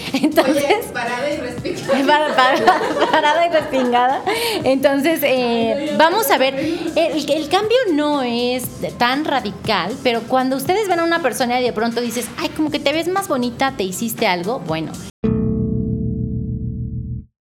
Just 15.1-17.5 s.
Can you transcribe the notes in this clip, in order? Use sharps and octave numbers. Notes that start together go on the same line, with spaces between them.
D#1 B1 A3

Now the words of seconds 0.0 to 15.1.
Entonces, Oye, parada y para- para- parada y respingada. Entonces, eh, vamos a ver, el, el cambio no es tan radical, pero cuando ustedes ven a una persona y de pronto dices, ay, como que te ves más bonita, te hiciste algo, bueno,